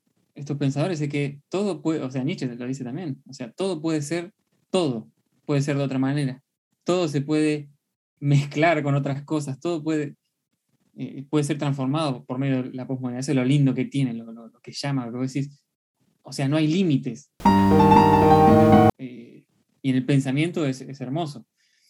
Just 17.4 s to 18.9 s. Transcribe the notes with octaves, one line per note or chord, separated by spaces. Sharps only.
G2 A#5
D#3
A5
A5
G2 A#5
A5
D#3
G5
A2 D#5
A2 F#5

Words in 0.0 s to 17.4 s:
estos pensadores es que todo puede, o sea, Nietzsche lo dice también, o sea, todo puede ser, todo puede ser de otra manera. Todo se puede mezclar con otras cosas, todo puede, eh, puede ser transformado por medio de la posmodernidad. Eso es lo lindo que tiene, lo, lo, que llama, lo que decís. O sea, no hay límites.